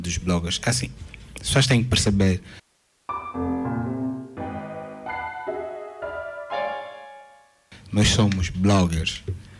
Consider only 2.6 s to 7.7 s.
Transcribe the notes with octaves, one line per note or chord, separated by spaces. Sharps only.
D6
F1
A#2
C3
G#1 B4 D#5 G5
F#5 A5 B5 F#6 C7
F#4 G#4 D#5 E5
D5 E5 B5 F6
C#5 D5 F5 G#5 C6